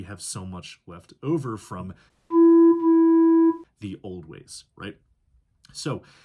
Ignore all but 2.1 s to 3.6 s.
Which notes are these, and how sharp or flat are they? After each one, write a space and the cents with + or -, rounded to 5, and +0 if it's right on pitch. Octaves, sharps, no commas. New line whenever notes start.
E4 +20
E4 -5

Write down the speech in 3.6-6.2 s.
the old ways, right? So,